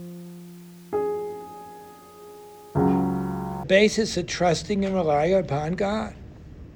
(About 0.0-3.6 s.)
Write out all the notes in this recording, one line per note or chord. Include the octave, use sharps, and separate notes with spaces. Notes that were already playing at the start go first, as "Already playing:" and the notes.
Already playing: F3
G#4
C#2 C#3 F#3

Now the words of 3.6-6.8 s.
basis of trusting and relying upon God.